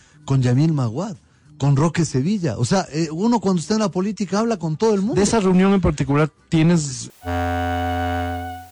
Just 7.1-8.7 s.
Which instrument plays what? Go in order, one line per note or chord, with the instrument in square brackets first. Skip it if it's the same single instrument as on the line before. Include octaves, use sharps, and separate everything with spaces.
[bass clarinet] F2 [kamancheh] F#5